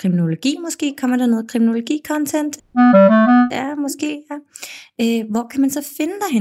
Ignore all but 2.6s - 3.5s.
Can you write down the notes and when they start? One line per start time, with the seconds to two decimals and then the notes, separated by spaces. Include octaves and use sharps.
2.77 B3
2.93 G3
3.09 A3
3.27 B3